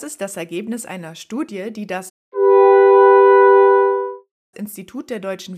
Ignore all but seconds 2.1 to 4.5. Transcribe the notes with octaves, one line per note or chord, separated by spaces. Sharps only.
G4 B4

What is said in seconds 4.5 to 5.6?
Institut der deutschen